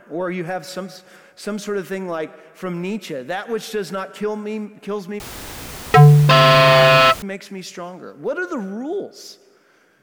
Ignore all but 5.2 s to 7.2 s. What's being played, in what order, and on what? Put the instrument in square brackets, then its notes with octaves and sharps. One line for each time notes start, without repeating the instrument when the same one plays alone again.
[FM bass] D3
[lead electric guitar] C5 E5